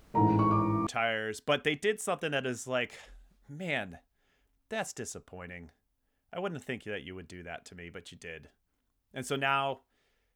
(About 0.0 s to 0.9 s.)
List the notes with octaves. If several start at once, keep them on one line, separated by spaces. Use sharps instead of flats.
A1 G#2 E3 A3 A#5
C#6
D6